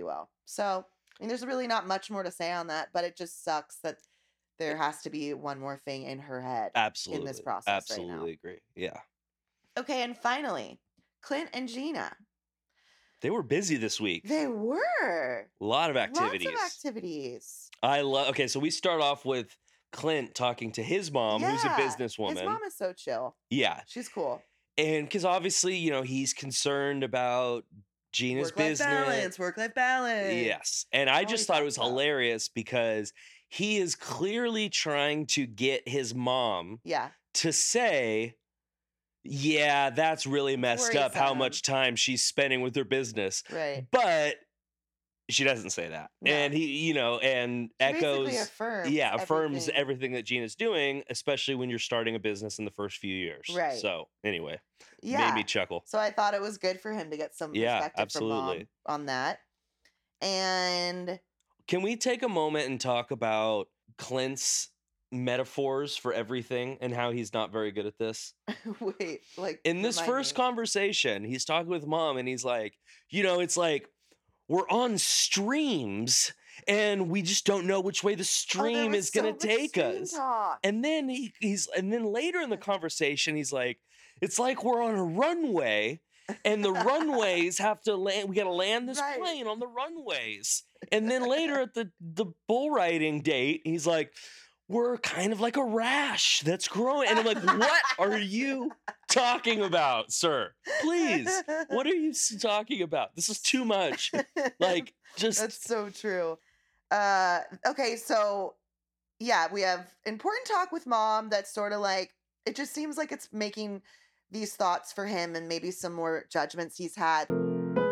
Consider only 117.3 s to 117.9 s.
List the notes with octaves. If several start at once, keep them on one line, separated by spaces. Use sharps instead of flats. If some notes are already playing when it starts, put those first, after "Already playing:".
Already playing: C3 F3 A3 A#4
G#3 B4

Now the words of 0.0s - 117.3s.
well. So, I mean there's really not much more to say on that, but it just sucks that there has to be one more thing in her head. absolutely In this process right now. absolutely agree yeah Okay, and finally, Clint and Gina. they were busy this week They were a lot of activities Lots of activities. I love. Okay, so we start off with Clint talking to his mom, who's a Yeah, businesswoman. His mom is so chill. yeah, She's cool. and because obviously, you know, he's concerned about Gina's Work-life business. balance. Work life balance. Yes, and I all just thought it was about. hilarious because he is clearly trying to get his mom Yeah. to say. Yeah, that's really messed up how much time she's spending with her business. Right. But she doesn't say that. No. And he, you know, and She echoes affirms yeah affirms everything. everything that gina's doing especially when you're starting a business in the first few years Right. so anyway Yeah. made me chuckle So I thought it was good for him to get some Yeah, perspective absolutely. from mom on that. And can we take a moment and talk about clint's metaphors for everything and how he's not very good at this wait, like in this first me. conversation he's talking with mom and he's like you know it's like we're on streams and we just don't know which way the Oh, stream was is going to take us talk. And then he, he's and then later in the conversation, he's like, it's like we're on a runway, and the runways have to land. We got to land this Right. plane on the runways. And then later at the the bull riding date, he's like, we're kind of like a rash that's growing. And I'm like, what are you talking about, sir? Please, what are you talking about? This is too much. Like, just That's so true. Uh okay, so yeah, we have important talk with mom that's sort of like it just seems like it's making these thoughts for him and maybe some more judgments he's had